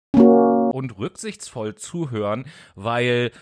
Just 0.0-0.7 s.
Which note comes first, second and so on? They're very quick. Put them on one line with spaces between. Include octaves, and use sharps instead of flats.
C#4 A#3 F#4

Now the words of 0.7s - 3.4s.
und rücksichtsvoll zuhören, weil